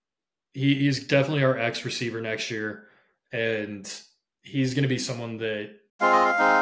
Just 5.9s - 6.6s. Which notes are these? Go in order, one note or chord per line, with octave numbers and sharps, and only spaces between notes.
G#3 C4 F4 F5
D#5
F5
G#3 C4 D#4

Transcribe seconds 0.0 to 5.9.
He, he's definitely our X receiver next year, and he's going to be someone that